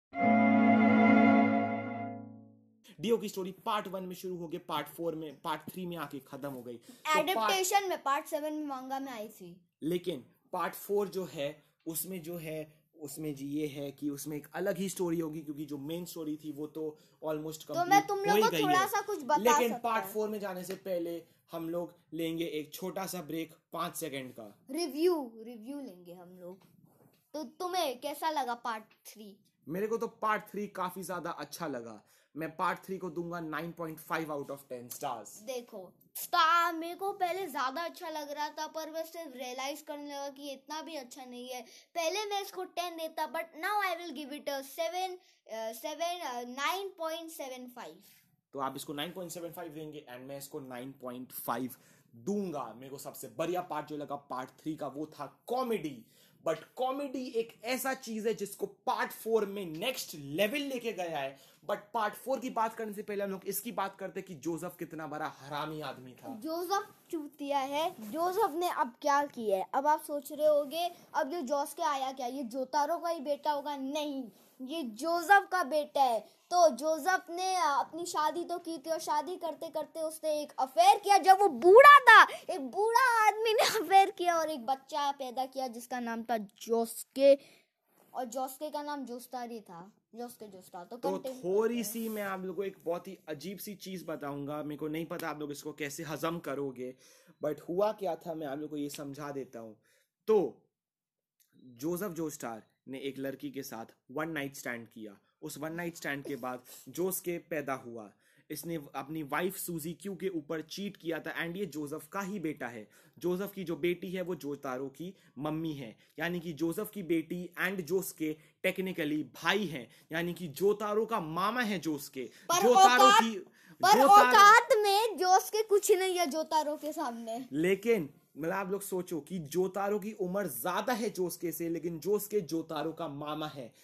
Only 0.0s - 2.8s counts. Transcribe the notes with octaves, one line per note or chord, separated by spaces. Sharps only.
A2 B3 C#4 F5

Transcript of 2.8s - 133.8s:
डीओ की स्टोरी पार्ट वन में शुरू होकर पार्ट फोर में पार्ट थ्री में आके खत्म हो गई। तो एडेप्टेशन में पार्ट सेवन में मांगा में आई थी। लेकिन पार्ट फोर जो है उसमें जो है उसमें जी ये है कि उसमें एक अलग ही स्टोरी होगी क्योंकि जो मेन स्टोरी थी वो तो ऑलमोस्ट तो मैं तुम लोग को थोड़ा सा कुछ बता लेकिन पार्ट फोर में जाने से पहले हम लोग लेंगे एक छोटा सा ब्रेक पाँच सेकंड का। रिव्यू रिव्यू लेंगे हम लोग। तो तुम्हें कैसा लगा पार्ट थ्री मेरे को तो पार्ट थ्री काफ़ी ज़्यादा अच्छा लगा। मैं पार्ट थ्री को दूँगा 9.5 आउट ऑफ़ 10 स्टार्स देखो स्टार मेरे को पहले ज़्यादा अच्छा लग रहा था पर वैसे रियलाइज़ करने लगा कि इतना भी अच्छा नहीं है। पहले मैं इसको टेन देता but now I will give it seven seven nine point seven five तो आप इसको 9.75 देंगे एंड मैं इसको 9.5 दूँगा। मेरे को सबसे बढ़िया पार्ट जो लगा पार्ट थ्री का वो था कॉमेडी बट कॉमेडी एक ऐसा चीज़ है जिसको पार्ट फोर में नेक्स्ट लेवल लेके गया है। बट पार्ट फोर की बात करने से पहले हम लोग इसकी बात करते हैं कि जोसेफ कितना बड़ा हरामी आदमी था। जोसेफ चूतिया है। जोसेफ ने अब क्या किया है? अब आप सोच रहे होगे, अब जो जोस के आया क्या? ये जोतारो का ही बेटा होगा? नहीं। ये जोसफ का बेटा है। तो जोसफ ने अपनी शादी तो की थी और शादी करते करते उसने एक अफेयर किया जब वो बूढ़ा था। एक बूढ़ा आदमी ने अफेयर किया और एक बच्चा पैदा किया जिसका नाम था जोस्के। और जोस्के का नाम जोस्तारी था। जोस्के जोस्ता तो, तो थोड़ी सी मैं आप लोगों को एक बहुत ही अजीब सी चीज़ बताऊँगा। मेरे को नहीं पता आप लोग इसको कैसे हजम करोगे बट हुआ क्या था मैं आप लोग को ये समझा देता हूँ। तो जोसेफ जोस्टार ने एक लड़की के साथ वन नाइट स्टैंड किया। उस वन नाइट स्टैंड के बाद जोस के पैदा हुआ। इसने अपनी वाइफ सूजी क्यू के ऊपर चीट किया था एंड ये जोसेफ का ही बेटा है। जोसेफ की जो बेटी है वो जोतारो की मम्मी है। यानी कि जोसेफ की बेटी एंड जोस के टेक्निकली भाई हैं। यानी कि जोतारो का मामा है जोस के जोतारो की पर जोतारो- में जोस के कुछ नहीं है जोतारो के सामने। लेकिन मतलब आप लोग सोचो कि जोतारो की उम्र ज़्यादा है जोसके से लेकिन जोसके जोतारो का मामा है।